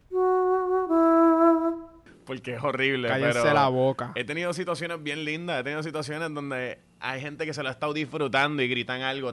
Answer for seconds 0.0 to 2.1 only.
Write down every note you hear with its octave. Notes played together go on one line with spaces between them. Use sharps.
F#4
E4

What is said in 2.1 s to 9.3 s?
Porque es horrible. Cállense pero la boca. He tenido situaciones bien lindas. He tenido situaciones donde hay gente que se lo ha estado disfrutando y gritan algo.